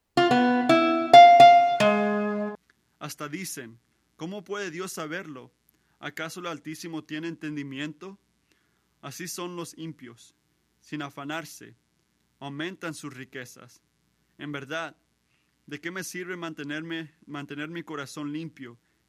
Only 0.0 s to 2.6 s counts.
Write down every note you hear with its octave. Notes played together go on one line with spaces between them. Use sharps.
F4
B3
E4
F5
F5
G#3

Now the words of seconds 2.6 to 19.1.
Hasta dicen, ¿cómo puede Dios saberlo? ¿Acaso el Altísimo tiene entendimiento? Así son los impios, sin afanarse, aumentan sus riquezas. En verdad, ¿de qué me sirve mantenerme, mantener mi corazón limpio